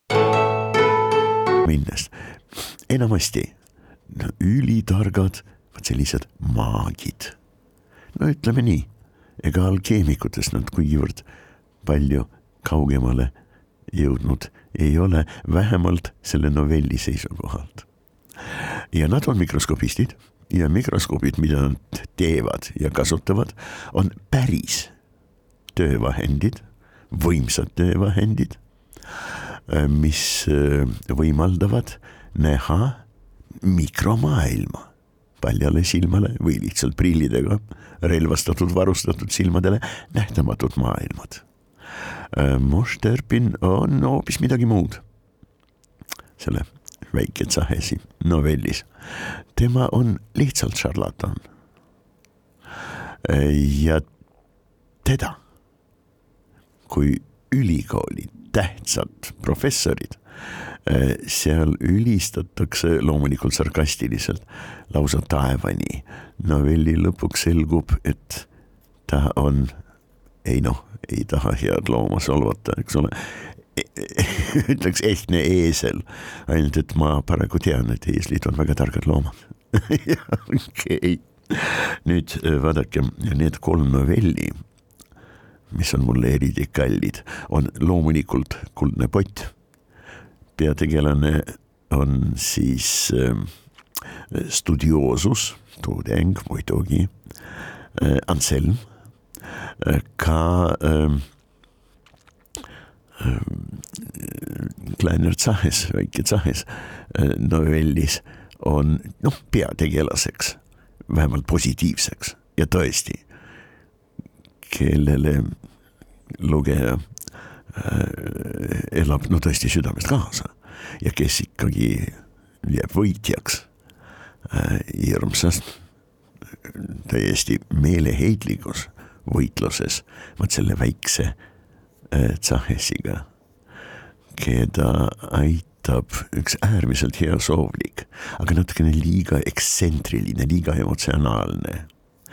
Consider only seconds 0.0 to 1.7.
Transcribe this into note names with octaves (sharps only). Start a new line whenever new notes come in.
A2 E3 A3 F#5
E5
A4 B4
A4
F#4